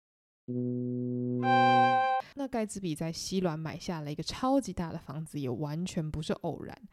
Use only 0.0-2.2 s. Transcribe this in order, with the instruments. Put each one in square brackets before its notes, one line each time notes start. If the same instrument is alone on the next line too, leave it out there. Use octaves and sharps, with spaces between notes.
[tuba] B2
[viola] C5 G5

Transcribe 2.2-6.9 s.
那盖茨比在西卵买下了一个超级大的房子，也完全不是偶然，